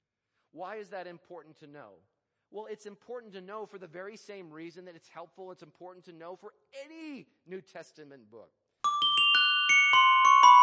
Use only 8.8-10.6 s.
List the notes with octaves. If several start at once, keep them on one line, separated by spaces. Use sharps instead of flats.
D6
G7
F7
F#6
C#7
C6
C#6
B5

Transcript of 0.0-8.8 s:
Why is that important to know? Well, it's important to know for the very same reason that it's helpful, it's important to know for any New Testament book.